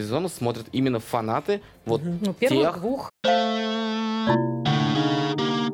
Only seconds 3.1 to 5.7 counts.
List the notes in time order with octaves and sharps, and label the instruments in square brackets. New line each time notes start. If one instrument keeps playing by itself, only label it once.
[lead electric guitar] A3 [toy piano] C5 F5
[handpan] C3 A#3 [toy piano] E4 F4 D5
[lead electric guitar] A2 A3 [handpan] D3 F#5
[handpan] D#4 [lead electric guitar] G#4 F5
[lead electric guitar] A#3 [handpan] G4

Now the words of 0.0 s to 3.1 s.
сезонов смотрят именно фанаты вот Ну, первых тех двух,